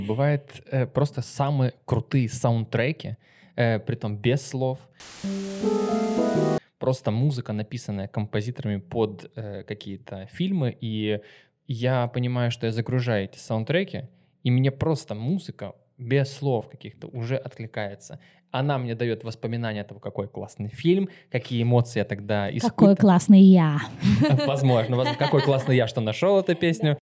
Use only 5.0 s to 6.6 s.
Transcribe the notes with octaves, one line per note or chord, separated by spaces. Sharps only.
G3
G#3 B3 G#4 A4
A3 F5
B3 E4 B4 D#5
D#3 E4 F#4 G4 D#5